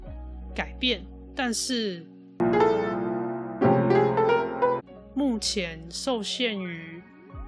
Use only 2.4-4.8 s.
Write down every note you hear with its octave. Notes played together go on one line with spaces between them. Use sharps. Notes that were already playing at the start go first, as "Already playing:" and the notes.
Already playing: C2 A#2 F3 A#3
G#4
A4
C#2 C3 F3 A3 C#4 G4
G4
G#4
A4
A#4
B4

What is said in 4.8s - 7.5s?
目前受限于